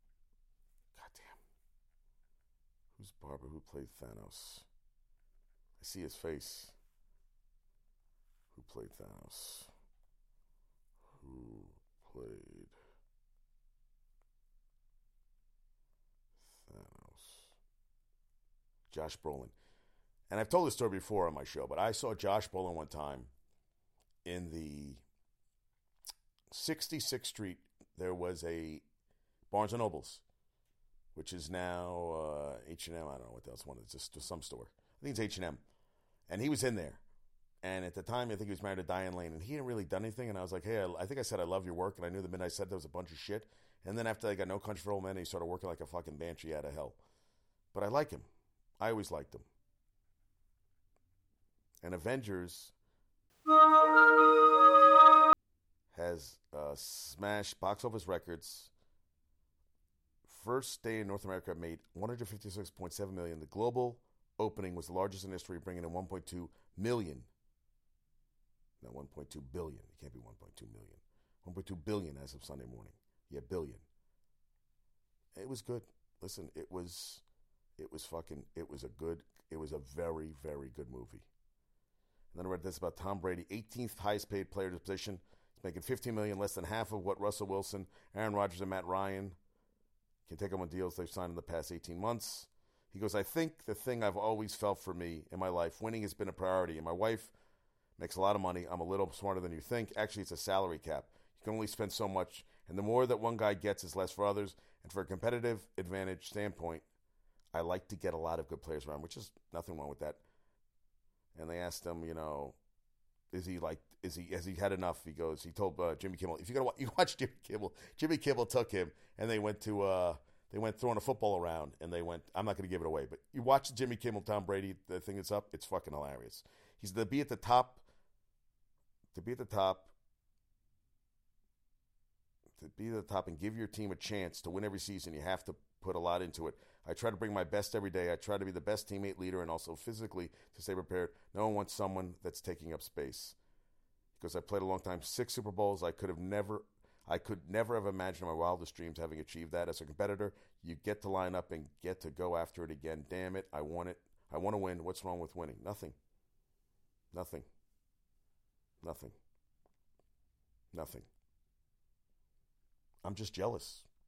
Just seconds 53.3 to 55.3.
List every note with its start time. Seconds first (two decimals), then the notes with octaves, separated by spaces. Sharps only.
53.46 D#4 D#6
53.70 D#6
53.82 A#4
53.93 F6
54.17 D#4 D#6
54.53 C#5
54.88 D#4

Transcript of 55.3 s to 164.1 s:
has uh, smashed box office records. First day in North America made 156.7 million. The global opening was the largest in history, bringing in 1.2 million no, 1.2 billion. It can't be 1.2 million. 1.2 billion as of Sunday morning. Yeah, billion. It was good. Listen, it was it was fucking it was a good it was a very, very good movie. And then I read this about Tom Brady, 18th highest paid player to the position. He's making 15 million, less than half of what Russell Wilson, Aaron Rodgers, and Matt Ryan can take on deals they've signed in the past 18 months. He goes, I think the thing I've always felt for me in my life, winning has been a priority. And my wife makes a lot of money. I'm a little smarter than you think. Actually, it's a salary cap. You can only spend so much, and the more that one guy gets is less for others. And for a competitive advantage standpoint, I like to get a lot of good players around, which is nothing wrong with that. And they asked him, you know, is he like, is he, has he had enough? He goes, he told uh, Jimmy Kimmel, if you got to watch, you watch Jimmy Kimmel, Jimmy Kimmel took him and they went to, uh, they went throwing a football around and they went, I'm not going to give it away, but you watch Jimmy Kimmel, Tom Brady, the thing that's up, it's fucking hilarious. He's to be at the top to be at the top, to be at the top and give your team a chance to win every season, you have to put a lot into it. I try to bring my best every day. I try to be the best teammate leader and also physically to stay prepared. No one wants someone that's taking up space. Because I played a long time, six Super Bowls. I could have never, I could never have imagined my wildest dreams having achieved that. As a competitor, you get to line up and get to go after it again. Damn it, I want it. I want to win. What's wrong with winning? Nothing. Nothing. Nothing. Nothing. I'm just jealous.